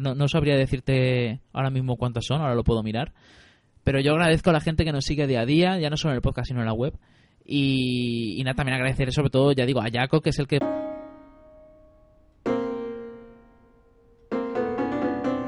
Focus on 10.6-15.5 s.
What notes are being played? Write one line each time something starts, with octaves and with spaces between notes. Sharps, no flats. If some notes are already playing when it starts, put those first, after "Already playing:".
C#4 D#4
A#3 C4
A#3 C4
A3 B3
B3 C#4
D4
B3 C#4
C4 D4